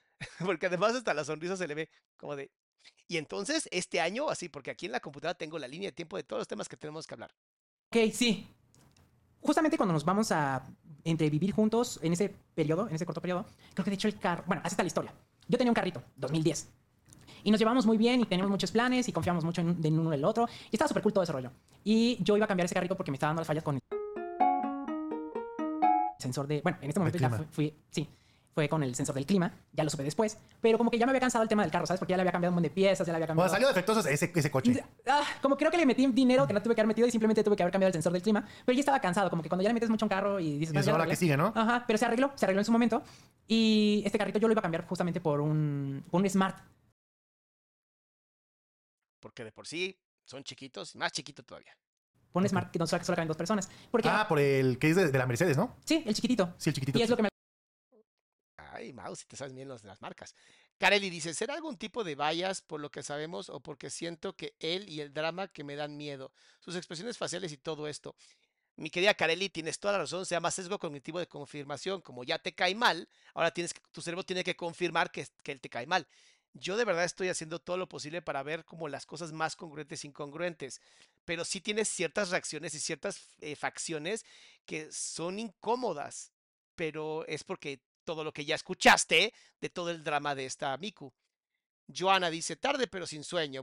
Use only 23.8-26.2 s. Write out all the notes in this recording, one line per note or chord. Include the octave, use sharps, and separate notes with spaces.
G#4
F4
C#4 F#5 G#5
C#4
D#4
A#4
A#4
D#4
E4 F#5 G#5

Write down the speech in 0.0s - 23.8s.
Porque además hasta la sonrisa se le ve como de... Y entonces, este año, así, porque aquí en la computadora tengo la línea de tiempo de todos los temas que tenemos que hablar. Ok, sí. Justamente cuando nos vamos a entre vivir juntos en ese periodo, en ese corto periodo, creo que de hecho el carro, bueno, así está la historia. Yo tenía un carrito, 2010. Y nos llevamos muy bien y teníamos muchos planes y confiamos mucho en, en uno en el otro. Y estaba súper cool todo ese rollo. Y yo iba a cambiar ese carrito porque me estaba dando las fallas con el